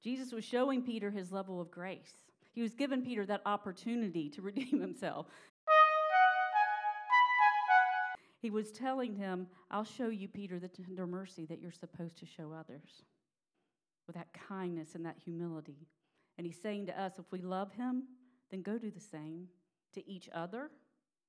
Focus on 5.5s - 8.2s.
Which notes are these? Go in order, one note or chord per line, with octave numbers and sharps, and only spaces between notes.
D#5
F#5
G#5
B5
G#5
F#5